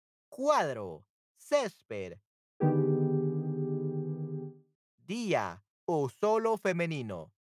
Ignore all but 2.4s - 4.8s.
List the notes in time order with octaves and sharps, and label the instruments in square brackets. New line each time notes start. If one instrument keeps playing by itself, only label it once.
[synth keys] D3 D#3 B3 G4 G#4